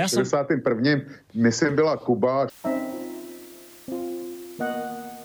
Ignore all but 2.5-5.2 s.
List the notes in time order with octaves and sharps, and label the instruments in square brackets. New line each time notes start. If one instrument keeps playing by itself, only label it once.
[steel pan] C4 C#4 D#4 E5 A#5
F4
C4 F4
A#3 B3 D#5 F#5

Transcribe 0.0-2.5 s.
ja 61. Som... myslím byla Kuba,